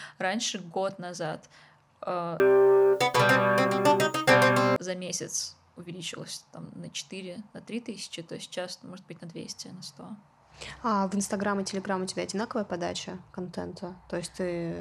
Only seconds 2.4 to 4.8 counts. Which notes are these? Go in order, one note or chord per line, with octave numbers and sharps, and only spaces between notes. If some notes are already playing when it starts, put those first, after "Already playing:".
Already playing: C3 G3
B3
B2 B3
G3
C4
C4
C4
D4
D#4
D#4
B2 G3 C4
C4
C4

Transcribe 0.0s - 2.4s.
раньше, год назад, э,